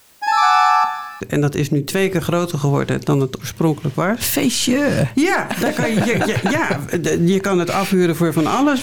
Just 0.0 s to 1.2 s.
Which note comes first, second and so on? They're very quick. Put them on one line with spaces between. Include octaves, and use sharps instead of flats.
G#5 A5 E6 D6 F#5